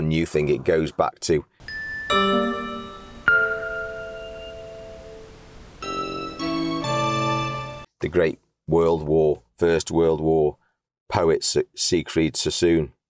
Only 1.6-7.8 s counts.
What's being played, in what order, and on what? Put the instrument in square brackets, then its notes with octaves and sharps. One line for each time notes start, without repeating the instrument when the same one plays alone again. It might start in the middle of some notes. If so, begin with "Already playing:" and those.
[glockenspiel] A6
[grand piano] G3 A6 [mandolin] D5 [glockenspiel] E6
[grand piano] A#3
[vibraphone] A4 C5 E5 [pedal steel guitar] F6
[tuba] F#1 [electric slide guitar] G4 [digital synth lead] E6
[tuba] E3 [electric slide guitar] C#4 E4 E5 [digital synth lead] C#6
[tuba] A2 [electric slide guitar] C3 [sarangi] D5 [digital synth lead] A5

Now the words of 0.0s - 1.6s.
a new thing. It goes back to